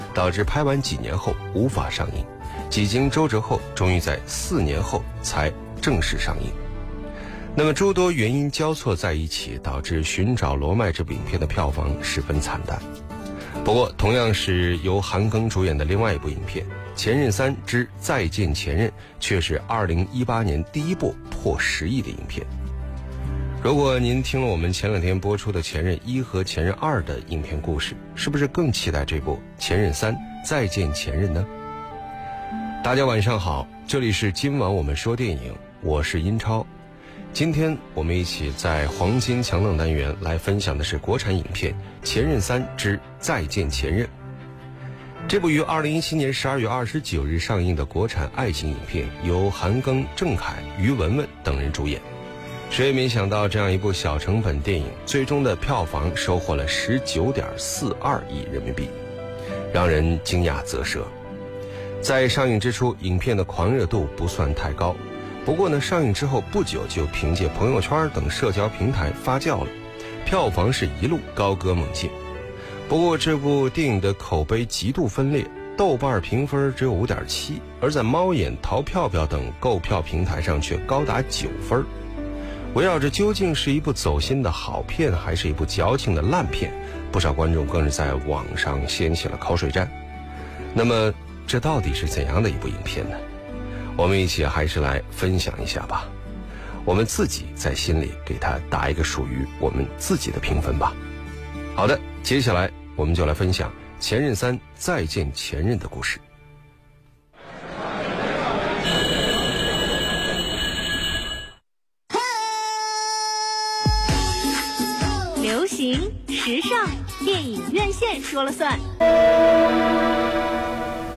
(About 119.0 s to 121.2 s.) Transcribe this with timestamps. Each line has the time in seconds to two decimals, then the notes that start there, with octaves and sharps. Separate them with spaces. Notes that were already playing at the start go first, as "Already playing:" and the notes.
Already playing: A#3 E4 B4 D5 E5
119.67 F#5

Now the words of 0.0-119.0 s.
导致拍完几年后无法上映。几经周折后，终于在四年后才正式上映。那么诸多原因交错在一起，导致《寻找罗麦》这部影片的票房十分惨淡。不过，同样是由韩庚主演的另外一部影片《前任三之再见前任》，却是2018年第一部破十亿的影片。如果您听了我们前两天播出的《前任一》和《前任二》的影片故事，是不是更期待这部《前任三再见前任》呢？大家晚上好，这里是今晚我们说电影，我是英超。今天我们一起在黄金强档单元来分享的是国产影片《前任三之再见前任》。这部于二零一七年十二月二十九日上映的国产爱情影片，由韩庚、郑恺、于文文等人主演。谁也没想到，这样一部小成本电影，最终的票房收获了十九点四二亿人民币，让人惊讶啧舌。在上映之初，影片的狂热度不算太高，不过呢，上映之后不久就凭借朋友圈等社交平台发酵了，票房是一路高歌猛进。不过，这部电影的口碑极度分裂，豆瓣评分只有五点七，而在猫眼、淘票票等购票平台上却高达九分。围绕着究竟是一部走心的好片，还是一部矫情的烂片，不少观众更是在网上掀起了口水战。那么，这到底是怎样的一部影片呢？我们一起还是来分享一下吧。我们自己在心里给他打一个属于我们自己的评分吧。好的，接下来我们就来分享《前任三再见前任》的故事。流行、时尚、电影院线说了算，